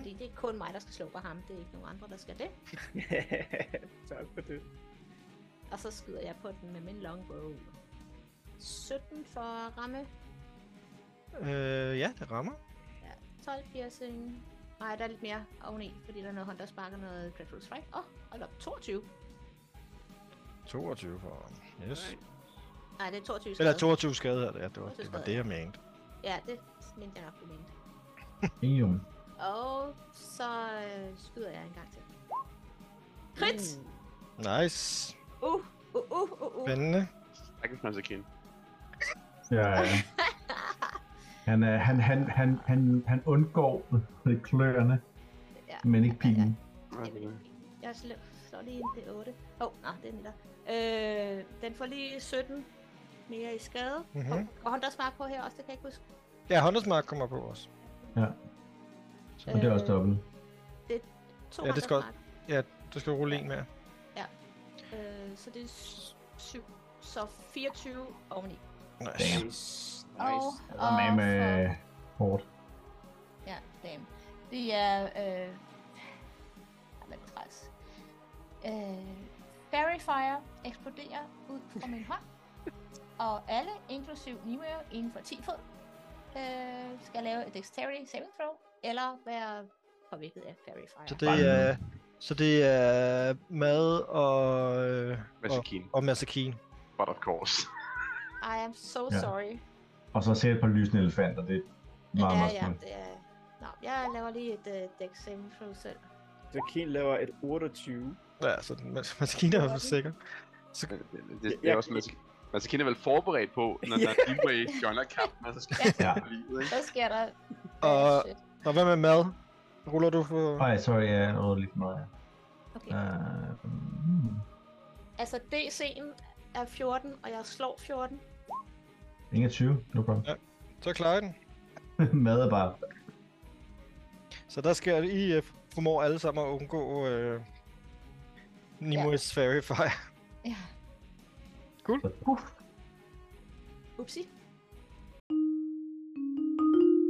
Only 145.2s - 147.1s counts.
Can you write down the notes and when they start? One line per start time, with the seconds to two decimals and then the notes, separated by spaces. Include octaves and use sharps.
145.30 D#4
146.16 C#4
146.37 D#4
146.59 D#4
146.74 F4
146.81 D#4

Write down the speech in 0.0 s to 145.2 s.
Fordi det er kun mig, der skal slå på ham. Det er ikke nogen andre, der skal det. tak for det. Og så skyder jeg på den med min longbow. 17 for at ramme. Øh, ja, det rammer. Ja, 12 piercing. Nej, der er lidt mere oveni, fordi der er noget Hunter Spark og noget Dreadful Strike. Åh, oh, hold op. 22. 22 for Yes. Nej, det er 22 Eller skade. 22 skade her. Ja, det var, 22 det var skade, det, jeg mente. Ja, det mente jeg nok, du mente. Eum. Og så øh, skyder jeg en gang til. Crit! Nice. Uh, uh, uh, uh, uh. Spændende. Stakkels Masakin. Ja, ja. Han, er, han, han, han, han, han undgår kløerne, Ja, men ikke ja, ja, pilen. ja. Jeg slår, slår lige ind det 8. Åh, oh, nej, det er nitter. Øh, den får lige 17 mere i skade. Mhm. Og, og Hunter Spark på her også, det kan jeg ikke huske. Ja, Huntersmark kommer på også. Ja. Og det er også dobbelt. To Ja, det skal Ja, du skal rulle en mere. Spark. Øh, så det er 7. Så 24 oveni. Nice. Nice. Nice. Og, er med med hårdt. Ja, damn. Det er... Øh... Hvad er træls? Øh... Fairy Fire eksploderer ud fra min hånd. Og alle, inklusiv Nimue, inden for 10 fod, øh, skal lave et Dexterity Saving Throw, eller være påvirket af Fairy Fire. Så det er... Så det er mad og... øh, Og, Masakin. og Masakine. But of course. I am so Ja. sorry. Og så ser et par lysende elefanter, det er meget, ja, meget ja, det er... Nå, jeg laver lige et uh, Dex Saving Throw selv. Keen laver et 28. Ja, så Mas- Masakine er fald sikker. Så, Det, det, det, det er også Masakin. Masakin er vel forberedt på, når der er Deepway joiner kampen, så skal Ja. livet, ikke? Hvad sker der? Og- Shit. og hvad med mad? Ruller du for... Nej, sorry, jeg nåede lidt meget. Okay. Uh, mm, Altså, DC'en er 14, og jeg slår 14. 21, no problem. Så klarer den. Mad er bare... Så der skal I uh, formår alle sammen at undgå uh, Nimue's Fairy Fire. Ja. Så, uh, Upsi.